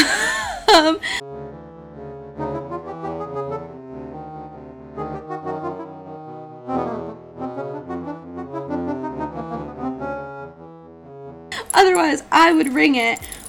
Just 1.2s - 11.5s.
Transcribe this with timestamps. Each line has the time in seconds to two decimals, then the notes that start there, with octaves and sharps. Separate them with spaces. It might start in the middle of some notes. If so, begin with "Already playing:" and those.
Already playing: C#3
1.30 D2
1.51 E3
1.73 D2
1.95 C#3
2.16 D2
2.38 C#3 D#4
2.54 E4
2.60 E2
2.70 F4
2.81 E3
2.87 G4
3.03 E2 G4
3.20 G#4
3.25 C#3
3.35 G#4
3.46 E2
3.51 A4
3.68 C3
3.90 D2
4.11 D#3
4.32 D2
4.54 C3
4.76 D2
4.97 D#3 G#4
5.14 G4
5.18 D#3
5.30 F#4
5.40 F#2
5.46 F#4
5.62 F#2 F4
5.79 E4
5.83 D#3
6.05 D#3
6.26 B2
6.49 B2
6.68 E2 C4
6.76 B3
6.84 A#3
6.91 E2 A3
7.08 A3
7.13 B2
7.35 B2 C4
7.56 C#3 C#4
7.73 D4
7.78 F2
7.89 F#4
8.00 E3
8.06 D4
8.21 F2
8.37 F#4
8.43 C#3
8.53 E4
8.65 F2 D4
8.87 C3 D4
9.03 D#4
9.08 D2
9.19 D#4
9.29 E3
9.35 A#3
9.50 D2 A#3
9.67 B3
9.72 C3
9.77 B3
9.83 C4
9.94 D2
10.00 C#4
10.16 C#3
10.37 E2
10.59 E3
10.81 E2
11.02 C#3
11.24 E2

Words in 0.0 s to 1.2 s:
um,